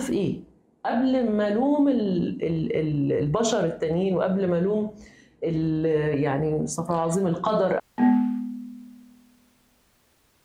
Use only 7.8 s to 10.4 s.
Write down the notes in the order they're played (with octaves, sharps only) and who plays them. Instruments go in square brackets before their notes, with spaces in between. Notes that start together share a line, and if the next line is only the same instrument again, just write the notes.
[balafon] G#3 B3